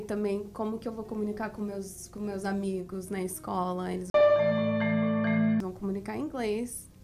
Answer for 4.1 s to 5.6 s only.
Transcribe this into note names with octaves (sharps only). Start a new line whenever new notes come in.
A2 D5
E3 A3
A2
E3 A3
A2
E3 A3